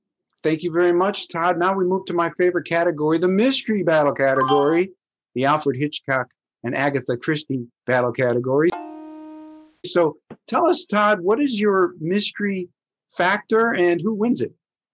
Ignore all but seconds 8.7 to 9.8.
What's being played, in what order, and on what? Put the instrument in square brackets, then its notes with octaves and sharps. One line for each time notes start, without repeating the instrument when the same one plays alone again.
[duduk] D#4 [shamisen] F4 F#4 A5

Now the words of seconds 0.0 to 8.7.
Thank you very much, Todd. Now we move to my favorite category, the mystery battle category, the Alfred Hitchcock and Agatha Christie battle category.